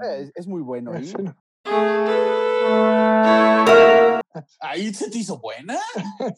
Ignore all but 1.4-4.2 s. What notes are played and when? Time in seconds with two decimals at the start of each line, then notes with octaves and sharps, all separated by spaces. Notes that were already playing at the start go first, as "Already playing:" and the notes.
1.65 A3 G#4
2.05 A4 B4
2.63 A3
3.23 E4 C#5
3.67 A#3 F#4 A#4 E5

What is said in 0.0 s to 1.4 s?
Eh, Es, es muy bueno. ¿eh?